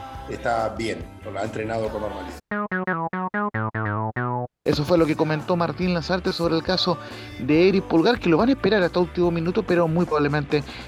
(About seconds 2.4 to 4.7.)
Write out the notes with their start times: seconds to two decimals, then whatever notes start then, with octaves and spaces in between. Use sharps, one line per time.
2.51 G#3
2.72 F#3
2.87 F#3
2.93 E3
3.13 F#3
3.34 G#3
3.54 A2
3.75 A2
3.85 G#2
3.96 A2
4.16 B2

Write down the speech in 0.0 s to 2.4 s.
está bien, lo ha entrenado con normalidad.